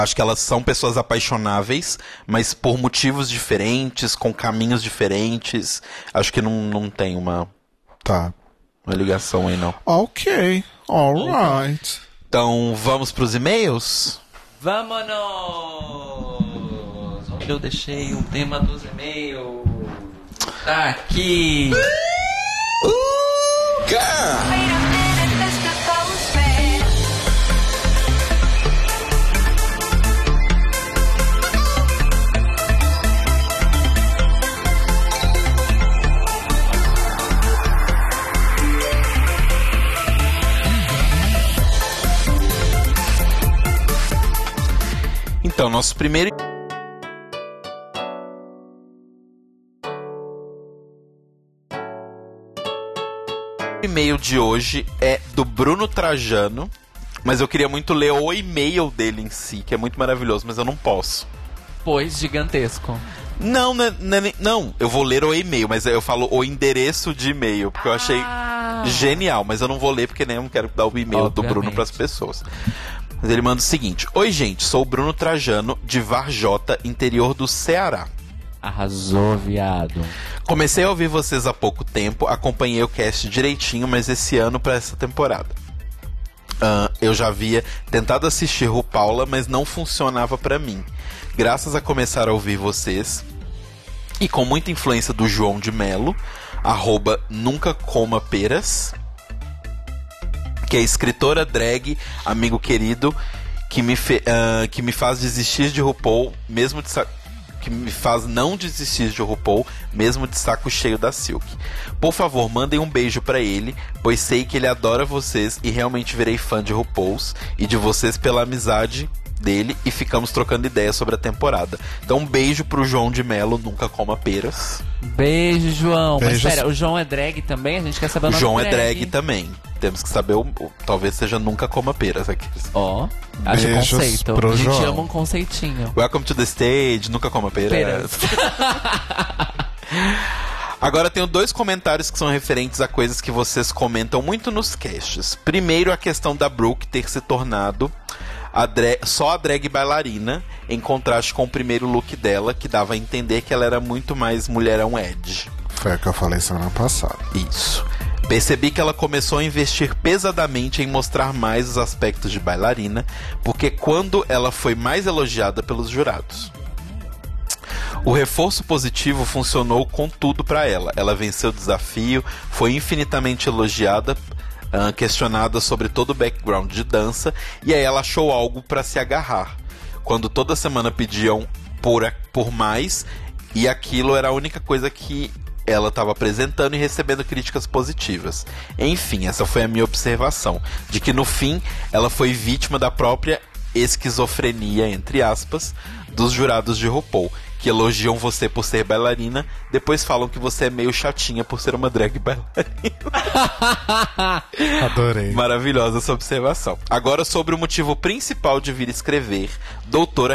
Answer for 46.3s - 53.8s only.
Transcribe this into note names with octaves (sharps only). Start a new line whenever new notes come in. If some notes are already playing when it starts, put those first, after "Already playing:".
Already playing: D3 G#3 C#4
F#4
F#4
E4
B4 D5
D5 F#5
F#3 B3 D4 C#5 E5
D3 F#3 A3 B4 D5
A2 F#3 C#4 E4
D5
A4 C#5
A4 C#5
A4 C#5
A2 G#3 D4 E4 G#4